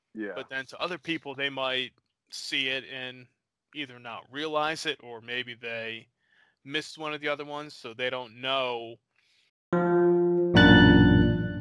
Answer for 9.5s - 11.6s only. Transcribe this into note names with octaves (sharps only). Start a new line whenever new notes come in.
F3
A1 F#2 A#2 D4 F#6 A6